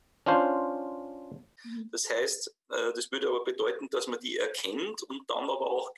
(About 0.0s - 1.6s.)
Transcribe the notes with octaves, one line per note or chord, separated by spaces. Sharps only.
C#4 D4 F4 C5